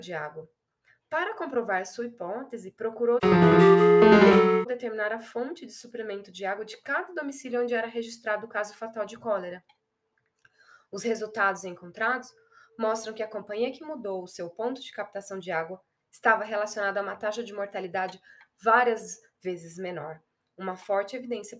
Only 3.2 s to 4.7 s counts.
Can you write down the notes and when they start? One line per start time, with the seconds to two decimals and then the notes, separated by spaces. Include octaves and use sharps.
3.22 F#3 G#4
3.32 F3
3.41 E3 G#4
3.52 F3
3.58 G4
3.77 G#4
4.02 A3
4.12 G#3
4.21 G3 A#4
4.31 F#3 A4